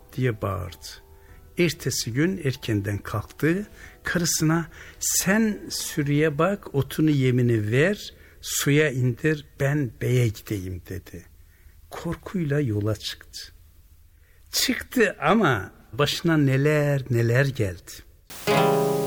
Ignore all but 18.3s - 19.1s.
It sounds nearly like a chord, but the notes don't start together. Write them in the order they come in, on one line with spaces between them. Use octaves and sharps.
G#3 C#3 E3 G3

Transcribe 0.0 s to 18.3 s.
diye bağırdı. Ertesi gün erkenden kalktı. Karısına sen sürüye bak otunu yemini ver suya indir ben beye gideyim dedi. Korkuyla yola çıktı. Çıktı ama başına neler neler geldi.